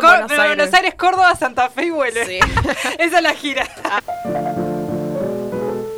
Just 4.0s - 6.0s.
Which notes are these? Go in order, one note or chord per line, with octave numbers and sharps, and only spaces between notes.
F5
D3 F3 A3 D5
F5
F5
D3 F3 A3
D3 F3 A3
C#5
B2 G#3 D5
B2 G#3 B4
G#4
A4